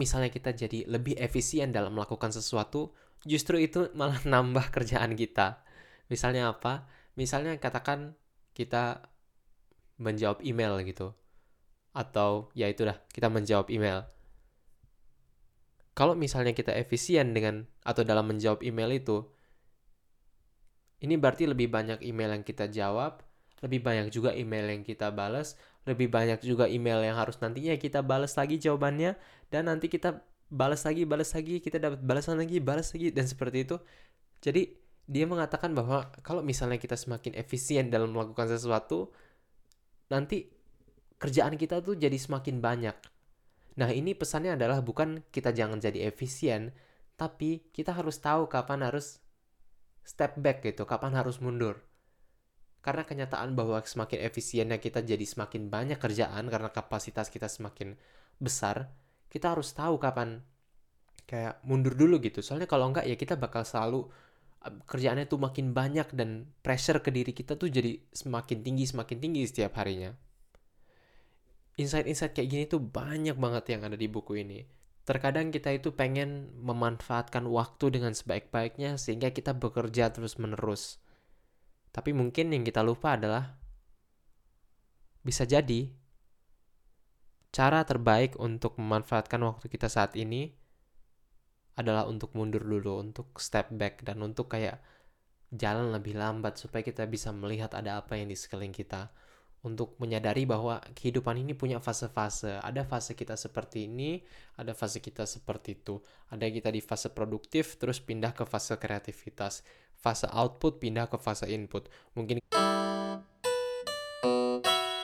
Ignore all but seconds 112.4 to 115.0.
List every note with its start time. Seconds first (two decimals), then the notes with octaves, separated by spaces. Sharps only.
112.52 G3 E4 A4
113.44 B4 A5
113.87 D5
114.23 B2
114.64 F#4 C#5 E5 B5 C#6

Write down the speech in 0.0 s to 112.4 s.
misalnya kita jadi lebih efisien dalam melakukan sesuatu, justru itu malah nambah kerjaan kita. Misalnya apa? Misalnya katakan kita menjawab email gitu. Atau ya itu dah, kita menjawab email. Kalau misalnya kita efisien dengan atau dalam menjawab email itu, ini berarti lebih banyak email yang kita jawab lebih banyak juga email yang kita balas, lebih banyak juga email yang harus nantinya kita balas lagi jawabannya, dan nanti kita balas lagi, balas lagi, kita dapat balasan lagi, balas lagi, dan seperti itu. Jadi, dia mengatakan bahwa kalau misalnya kita semakin efisien dalam melakukan sesuatu, nanti kerjaan kita tuh jadi semakin banyak. Nah, ini pesannya adalah bukan kita jangan jadi efisien, tapi kita harus tahu kapan harus step back gitu, kapan harus mundur. Karena kenyataan bahwa semakin efisiennya kita jadi semakin banyak kerjaan karena kapasitas kita semakin besar, kita harus tahu kapan kayak mundur dulu gitu. Soalnya kalau enggak ya kita bakal selalu kerjaannya tuh makin banyak dan pressure ke diri kita tuh jadi semakin tinggi semakin tinggi setiap harinya. Insight-insight kayak gini tuh banyak banget yang ada di buku ini. Terkadang kita itu pengen memanfaatkan waktu dengan sebaik-baiknya sehingga kita bekerja terus-menerus. Tapi mungkin yang kita lupa adalah bisa jadi cara terbaik untuk memanfaatkan waktu kita saat ini adalah untuk mundur dulu, untuk step back dan untuk kayak jalan lebih lambat supaya kita bisa melihat ada apa yang di sekeliling kita untuk menyadari bahwa kehidupan ini punya fase-fase. Ada fase kita seperti ini, ada fase kita seperti itu. Ada kita di fase produktif, terus pindah ke fase kreativitas. Fase output pindah ke fase input. Mungkin